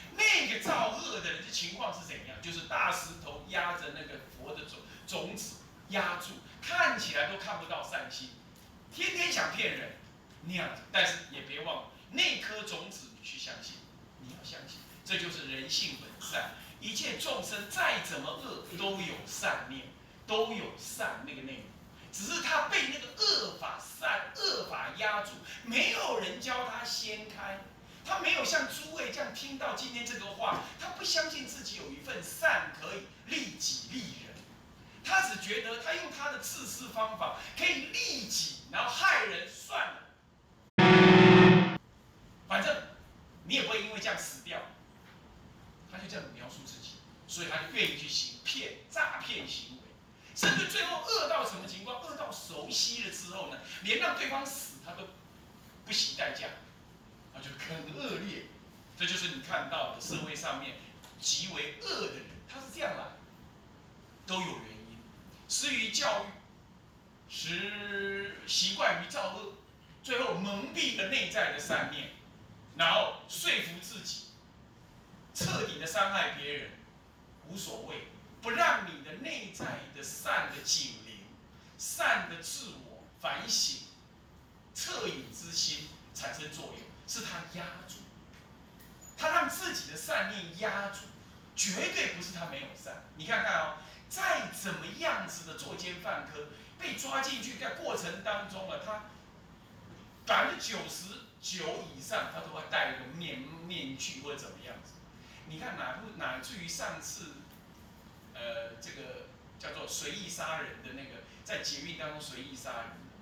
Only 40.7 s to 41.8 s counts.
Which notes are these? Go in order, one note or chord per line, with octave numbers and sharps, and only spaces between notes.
E3 F#3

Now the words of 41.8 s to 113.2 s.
反正你也不会因为这样死掉，他就这样描述自己。所以他就愿意去行骗诈骗行为，甚至最后恶到什么情况？恶到熟悉了之后呢，连让对方死他都不惜代价，那就很恶劣。这就是你看到的社会上面极为恶的人，他是这样来，都有原因。失于教育，使习惯于造恶，最后蒙蔽了内在的善念，然后说服自己，彻底的伤害别人。无所谓，不让你的内在的善的警铃、善的自我反省、恻隐之心产生作用，是他压住。他让自己的善念压住，绝对不是他没有善。你看看哦，再怎么样子的作奸犯科，被抓进去在过程当中了，他百分之九十九以上他都会戴一个面面具或者怎么样子。你看哪部哪至于上次，呃，这个叫做随意杀人的那个，在捷运当中随意杀人，